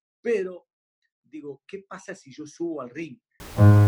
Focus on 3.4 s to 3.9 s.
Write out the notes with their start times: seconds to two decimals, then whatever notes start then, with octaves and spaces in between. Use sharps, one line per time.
3.57 G#2